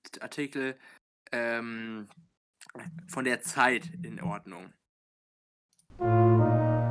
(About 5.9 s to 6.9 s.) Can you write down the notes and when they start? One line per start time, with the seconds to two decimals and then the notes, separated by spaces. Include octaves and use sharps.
6.01 A2 F4
6.39 A#2 D#4